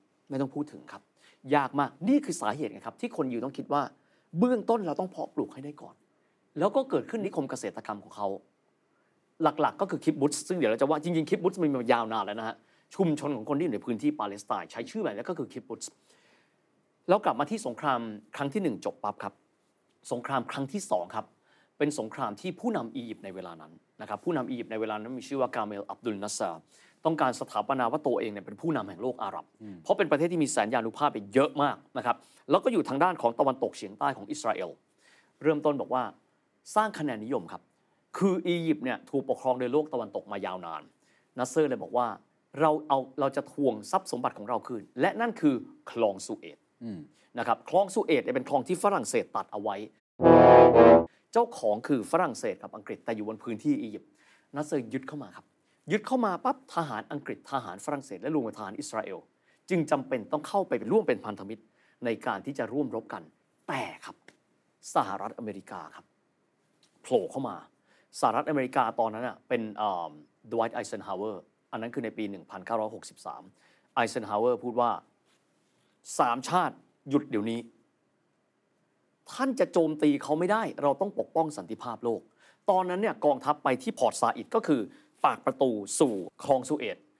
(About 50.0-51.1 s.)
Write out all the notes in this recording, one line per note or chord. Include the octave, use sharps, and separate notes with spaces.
F2 B2 E3
E2 A#2